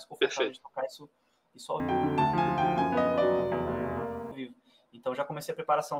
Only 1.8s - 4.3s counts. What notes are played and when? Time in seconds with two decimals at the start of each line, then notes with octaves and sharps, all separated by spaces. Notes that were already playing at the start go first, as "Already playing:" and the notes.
Already playing: F2 D3
1.89 F#3 G5
2.03 D3
2.18 D2 A5
2.33 F3 G#5
2.48 F3
2.58 G5
2.63 F3
2.77 F#2 G#5
2.92 B3 D#5
3.07 B3
3.18 F#3 D5
3.37 F1
3.52 E2
3.67 F1
3.82 F1
3.97 A#3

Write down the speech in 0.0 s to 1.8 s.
confortável Perfeito. de tocar isso isso ao